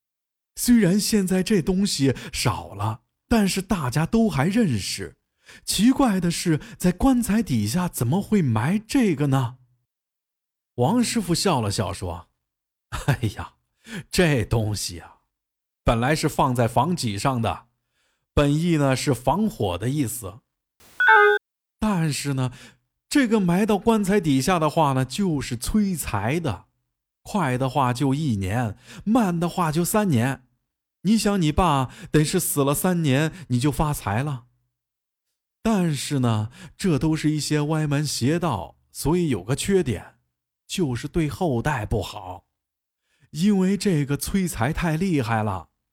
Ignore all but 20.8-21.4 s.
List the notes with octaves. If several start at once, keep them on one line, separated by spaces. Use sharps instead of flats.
F#6
A4 G6
G#4